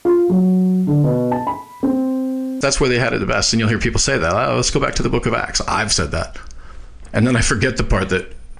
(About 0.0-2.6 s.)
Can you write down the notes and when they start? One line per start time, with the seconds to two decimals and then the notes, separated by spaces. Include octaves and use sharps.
0.05 F4
0.29 F#3
0.87 D3
1.04 B2
1.31 A5
1.47 B5
1.83 C4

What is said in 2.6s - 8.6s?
That's where they had it the best. And you'll hear people say that, oh, let's go back to the book of Acts. I've said that. And then I forget the part that